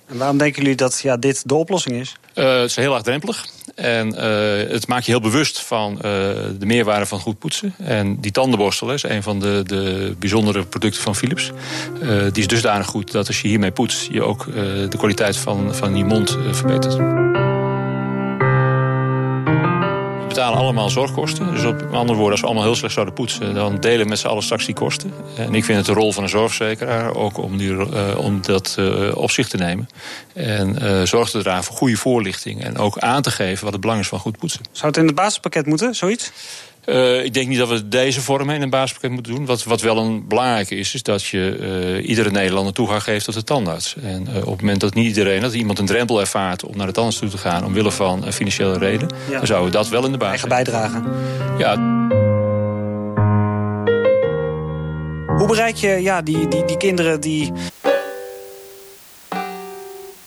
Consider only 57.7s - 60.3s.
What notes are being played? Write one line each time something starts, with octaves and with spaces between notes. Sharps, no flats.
G4 B4 C#5 D5
F#3 G4